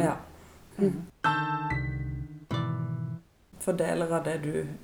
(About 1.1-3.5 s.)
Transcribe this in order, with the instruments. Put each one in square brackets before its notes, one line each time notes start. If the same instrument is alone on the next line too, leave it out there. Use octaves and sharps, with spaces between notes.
[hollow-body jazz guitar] D3 D#3 [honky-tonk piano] A5 E6 G6
[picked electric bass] C2 C3 D4 [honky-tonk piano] B6
[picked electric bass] G#2 B2 D#3 [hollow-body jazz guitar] E3 D5